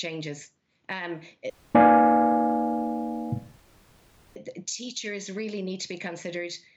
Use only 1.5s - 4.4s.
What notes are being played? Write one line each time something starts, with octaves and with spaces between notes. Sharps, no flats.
A#3 D#4 B4 D5 F5 G#5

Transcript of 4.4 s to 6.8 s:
teachers really need to be considered.